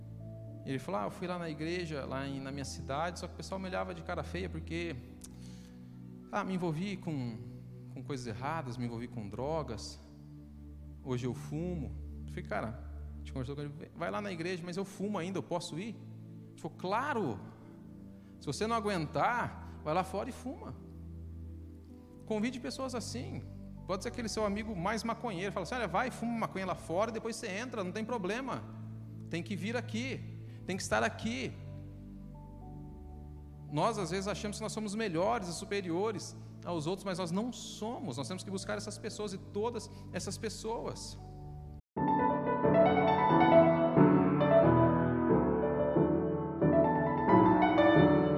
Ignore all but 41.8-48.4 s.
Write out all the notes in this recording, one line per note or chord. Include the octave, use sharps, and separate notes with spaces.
F#2 D3 B3 A5
A5
B4
D5
B4
F#1 F#2 D3 A3 D5
E5
F#5
F#5
A5
B5
F#1 F#2 E3 B3 A5
F#5
E5
F#2 D3 F#3 A3
D5
E5
E2 B2 B3
D2 D3 F#3 A3
D5
D5
E2 D3 F#3 A3
E2 D3 F#3 B3 D5
E5
A5
A5
B5
A5
B1 A2 F#3 B5
A5
F#5
D5
E2 D3 F#3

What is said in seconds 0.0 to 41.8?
Ele falou: ah, eu fui lá na igreja, lá em, na minha cidade, só que o pessoal me olhava de cara feia porque ah, me envolvi com, com coisas erradas, me envolvi com drogas. Hoje eu fumo. Eu falei, cara, a gente conversou com ele, vai lá na igreja, mas eu fumo ainda, eu posso ir? Ele falou, claro. Se você não aguentar, vai lá fora e fuma. Convide pessoas assim. Pode ser aquele seu amigo mais maconheiro. Fala assim: olha, vai, fuma maconha lá fora, depois você entra, não tem problema. Tem que vir aqui, tem que estar aqui. Nós, às vezes, achamos que nós somos melhores e superiores aos outros, mas nós não somos. Nós temos que buscar essas pessoas e todas essas pessoas.